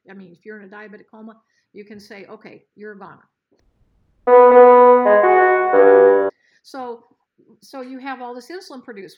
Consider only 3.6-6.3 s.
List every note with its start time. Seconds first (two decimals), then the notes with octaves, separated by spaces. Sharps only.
4.27 B3
4.51 B3
5.05 G#3
5.23 F#4
5.73 G2